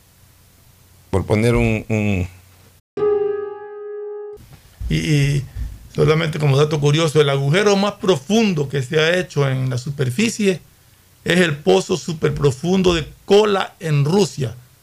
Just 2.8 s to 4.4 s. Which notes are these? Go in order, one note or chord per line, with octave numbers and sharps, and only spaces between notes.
G4 G#4